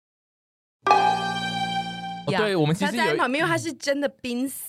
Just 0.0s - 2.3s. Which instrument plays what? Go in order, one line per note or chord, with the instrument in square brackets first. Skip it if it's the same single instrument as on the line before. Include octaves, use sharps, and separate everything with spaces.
[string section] A#1 G5 [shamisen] G4 G#5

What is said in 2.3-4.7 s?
哦、对，我们其实在旁边，因为他是真的濒死。